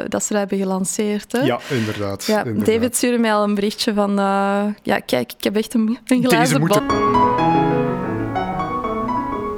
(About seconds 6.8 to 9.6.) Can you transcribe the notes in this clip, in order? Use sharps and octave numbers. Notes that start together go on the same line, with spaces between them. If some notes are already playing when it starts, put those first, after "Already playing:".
Already playing: C#4
G#3 C#6
B2
B5
B3
E3 G#5
C#3
B3
F#3
A2
C#4
F#3 F#5
D#3
C#6
B3
A3 C#6
B2
B5
C#4
G#3 C#6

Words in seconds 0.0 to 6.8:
dat ze dat hebben gelanceerd. Hè? Ja, inderdaad. Ja, inderdaad. David stuurde mij al een berichtje van... eh, ja, kijk, ik heb echt een, een Deze glazen moet bal.